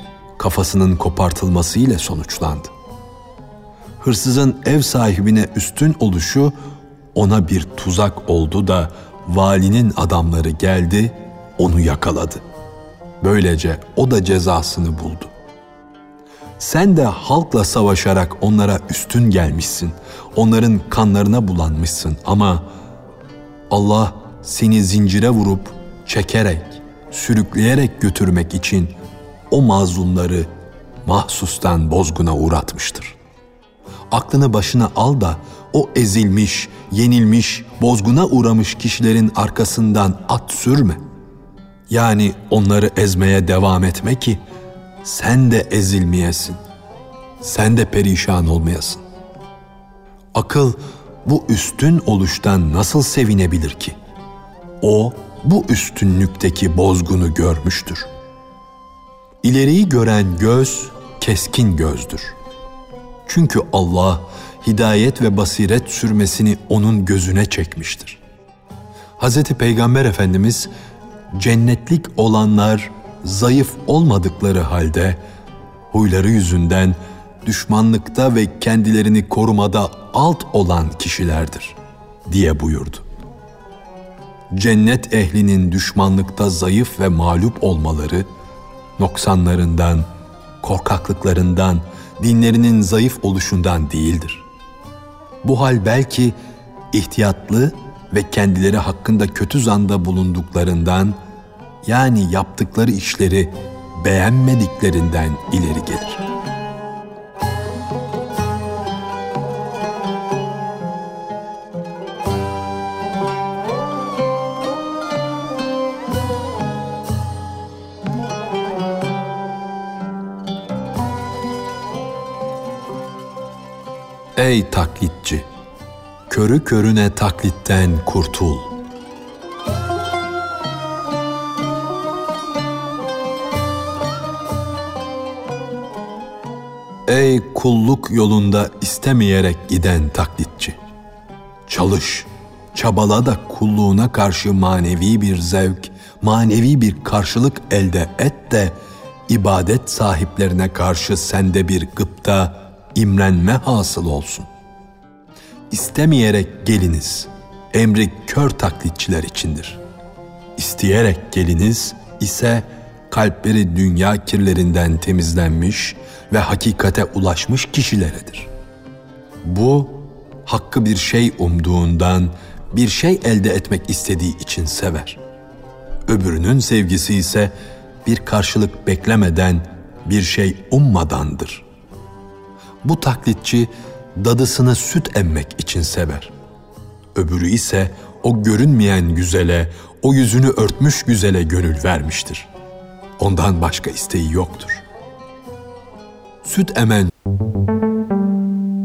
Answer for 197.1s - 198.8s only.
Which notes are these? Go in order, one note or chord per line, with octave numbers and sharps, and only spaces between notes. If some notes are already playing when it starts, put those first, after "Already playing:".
G2
A2
G2
A3
A3
G3